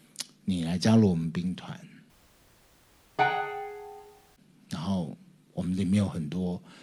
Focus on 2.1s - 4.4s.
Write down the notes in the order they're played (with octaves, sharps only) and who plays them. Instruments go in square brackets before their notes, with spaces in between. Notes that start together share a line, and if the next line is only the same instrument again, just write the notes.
[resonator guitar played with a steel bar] G#4 F#5 G5 A5